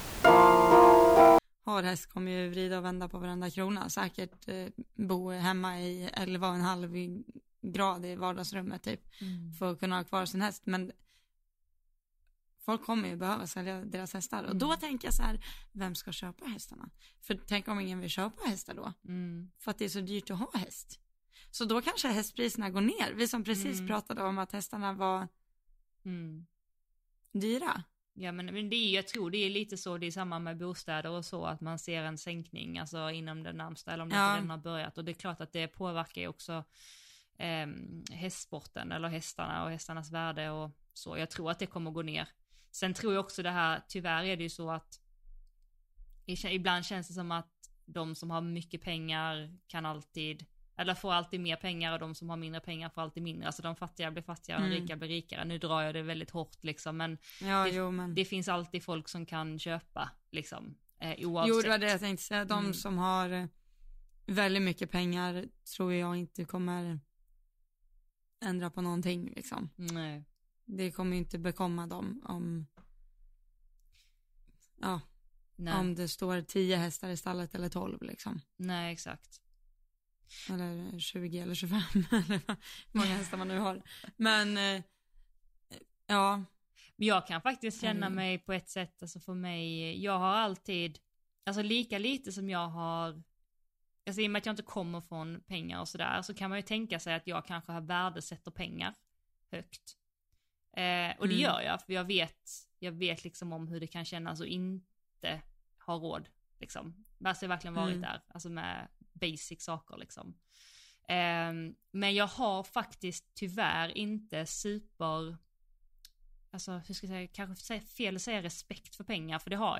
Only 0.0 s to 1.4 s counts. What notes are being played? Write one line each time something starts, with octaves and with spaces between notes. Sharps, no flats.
F3 A#3 E4 F5
F3 A#3 E4
A#3 E4 G5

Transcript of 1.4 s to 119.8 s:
har häst kommer ju vrida och vända på varenda krona, säkert eh, bo hemma i 11,5 grad i vardagsrummet typ, Mm. för att kunna ha kvar sin häst, men folk kommer ju behöva sälja deras hästar och då tänker jag så här, vem ska köpa hästarna? För tänk om ingen vill köpa hästar då? Mm. för att det är så dyrt att ha häst. Så då kanske hästpriserna går ner. Vi som precis Mm. pratade om att hästarna var Mm. dyra. Ja men, men det är, jag tror det är lite så, det är samma med bostäder och så, att man ser en sänkning alltså inom den närmsta, eller om det Ja. redan har börjat. Och det är klart att det påverkar ju också eh, hästsporten, eller hästarna och hästarnas värde och så. Jag tror att det kommer gå ner. Sen tror jag också det här, tyvärr är det ju så att ibland känns det som att de som har mycket pengar kan alltid, eller får alltid mer pengar och de som har mindre pengar får alltid mindre. Alltså de fattiga blir fattigare och de Mm. rika blir rikare. Nu drar jag det väldigt hårt liksom, men Ja, Det- jo men. det finns alltid folk som kan köpa, liksom, eh, oavsett. Jo, det var det jag tänkte säga. De Mm. som har eh, väldigt mycket pengar tror jag inte kommer ändra på någonting liksom. Nej. Det kommer ju inte bekomma dem om, ja, Nej. om det står 10 hästar i stallet eller 12 liksom. Nej, exakt. Eller 20 eller 25 eller hur många hästar man nu har. Men, eh, ja, jag kan faktiskt känna mig på ett sätt, alltså för mig, jag har alltid, alltså lika lite som jag har, alltså i och med att jag inte kommer från pengar och sådär, så kan man ju tänka sig att jag kanske har värdesätter pengar högt. Eh, och det Mm. gör jag, för jag vet, jag vet liksom om hur det kan kännas att inte ha råd, liksom. Alltså jag har verkligen varit Mm. där, alltså med basic saker liksom. Eh, men jag har faktiskt tyvärr inte super, alltså hur ska jag säga, kanske fel att säga respekt för pengar, för det har